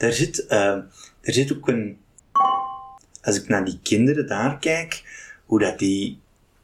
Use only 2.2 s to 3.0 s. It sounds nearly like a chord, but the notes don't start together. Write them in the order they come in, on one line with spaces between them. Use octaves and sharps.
C#6 G5 C6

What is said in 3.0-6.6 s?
als ik naar die kinderen daar kijk, hoe dat die